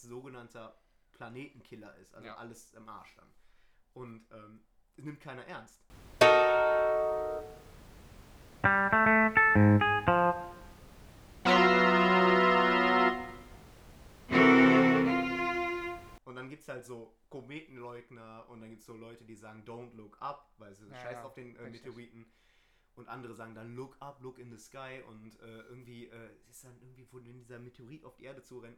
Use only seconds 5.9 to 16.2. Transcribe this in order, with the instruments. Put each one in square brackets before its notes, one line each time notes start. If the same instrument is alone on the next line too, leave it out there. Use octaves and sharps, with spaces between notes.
[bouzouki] D#4 F#4 A4 A#4
[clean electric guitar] G3
A3
A3
A4
G#2
G#4
F3
[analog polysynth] F#3 B3 F4 E5 A#5 C6
[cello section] C3 E3 C4 F#4 A4 A#4
F4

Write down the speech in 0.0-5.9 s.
sogenannter Planetenkiller ist. Also Ja. alles im Arsch dann. Und ähm, nimmt keiner ernst.